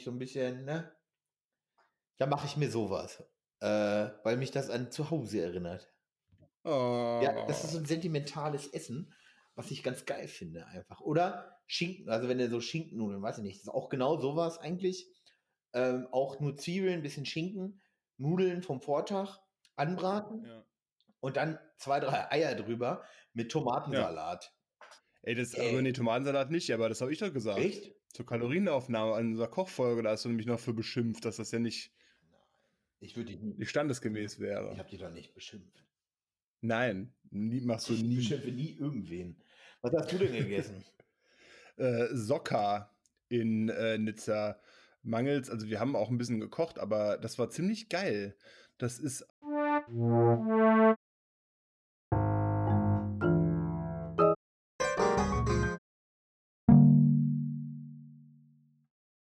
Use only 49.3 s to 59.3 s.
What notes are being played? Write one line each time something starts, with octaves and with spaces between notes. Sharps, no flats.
D4
A#2
A3
G#1
G2 G#3
D2 E3 F4 F6
E3 G#4 D5 D#5 D#6 E6
B4 C5 D5 G5
B1 G#3 A#3 G4 A#4 D5
D1 C#3 G3 B3 G#4 G#5
C#2 A#2 C#6
F3 G#3
G6
D3 G3 A#3